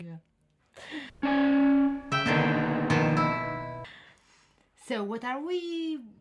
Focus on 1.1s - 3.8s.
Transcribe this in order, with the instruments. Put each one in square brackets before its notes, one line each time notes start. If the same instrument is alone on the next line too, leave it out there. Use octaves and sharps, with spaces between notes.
[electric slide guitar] C#4 D5 G#5
[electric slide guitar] C#3 [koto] E5 G5
[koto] B2 D3 D#3 [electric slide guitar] A#3 B3 D#4
[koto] B2 D#3 F3
E4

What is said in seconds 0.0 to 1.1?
Yeah.